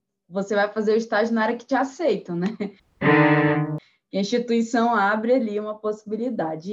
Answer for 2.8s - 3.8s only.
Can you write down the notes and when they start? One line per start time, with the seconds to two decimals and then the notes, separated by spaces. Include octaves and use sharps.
3.02 D3 D#3